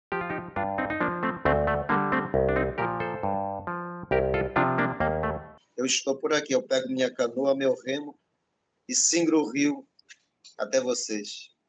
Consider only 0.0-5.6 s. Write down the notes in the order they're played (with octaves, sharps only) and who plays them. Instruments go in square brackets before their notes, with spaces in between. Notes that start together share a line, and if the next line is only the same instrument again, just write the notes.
[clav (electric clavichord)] F3 G4
F4
D#4 G4
G2 D4 F4
C4 D#4
D#4
F3 A#3 D4
A3 C4
D2 A3 C4
A3
D3 G3 A#3
A3 C4
C2
D4
C4 D#4
A#2 F3 G4 A#4
A4 C5
G2
F3
C2 G4 A#4
F4 A4
C3 F3 D4 F4
A#3 D4
D#2 A#3
A3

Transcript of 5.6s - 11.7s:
Eu estou por aqui, eu pego minha canoa, meu remo e singro rio até vocês.